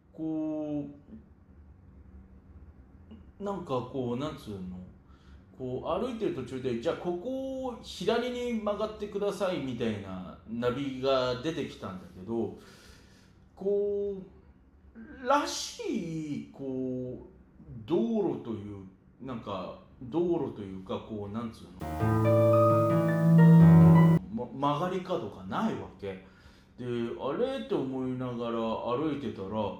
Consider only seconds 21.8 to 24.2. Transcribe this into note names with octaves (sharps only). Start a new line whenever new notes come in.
D#2
A2
D5
D#6
D#3
E3
A6
A#4
F#2
G#1
B5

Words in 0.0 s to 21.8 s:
こうなんかこうなんつうの？こう歩いてる途中でじゃあここを左に曲がってくださいみたいなナビが出てきたんだけどこうらしいこう道路というなんか道路というかこうなんつう